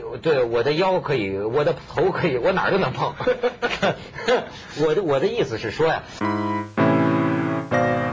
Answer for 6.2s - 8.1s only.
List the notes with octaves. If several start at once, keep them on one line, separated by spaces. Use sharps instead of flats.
G#2 E4 B5
A2 C3 E3 C#4 E4
G#1 B2 C5 D5 F5 A#6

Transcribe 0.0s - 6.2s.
对我的腰可以，我的头可以，我哪儿都能碰。我的我的意思是说呀，